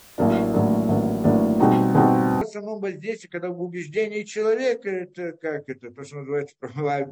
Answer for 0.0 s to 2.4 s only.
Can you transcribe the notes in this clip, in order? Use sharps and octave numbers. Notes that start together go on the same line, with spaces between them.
A1 A2 F#3 A#3 D4
A1 A2 F#3 A#3 D4
A1 A2 F#3 A#3 D4
A1 A2 F#3 A#3 D4
B2 G3 C4 D#4 F#4
B2 G3 C4 D#4 F#4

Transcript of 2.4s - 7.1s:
основном воздействие, когда в убеждении человека, это как это, то, что называется, промывают